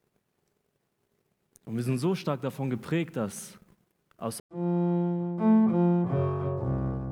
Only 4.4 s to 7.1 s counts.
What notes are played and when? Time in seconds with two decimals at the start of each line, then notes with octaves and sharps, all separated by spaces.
4.54 F3
5.39 A3
5.70 F3
6.08 F#2 C#3
6.59 C2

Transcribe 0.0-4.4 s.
Und wir sind so stark davon geprägt, dass aus